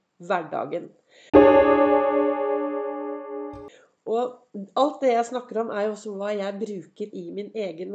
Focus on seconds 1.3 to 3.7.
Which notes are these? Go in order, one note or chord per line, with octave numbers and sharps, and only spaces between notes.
D4 G#4 C#5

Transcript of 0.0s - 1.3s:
hverdagen?